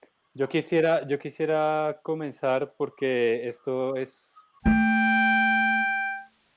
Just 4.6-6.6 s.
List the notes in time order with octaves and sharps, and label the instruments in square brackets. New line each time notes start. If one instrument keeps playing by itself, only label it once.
[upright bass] A3 [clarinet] G5